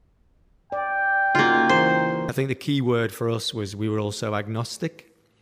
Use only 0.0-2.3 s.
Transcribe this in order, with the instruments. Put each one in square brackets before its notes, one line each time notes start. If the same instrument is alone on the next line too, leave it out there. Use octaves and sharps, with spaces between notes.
[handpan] D5 [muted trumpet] G5
[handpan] C#3 D#4 F#4 [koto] A#3 F4
[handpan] E3 A#4 [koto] C5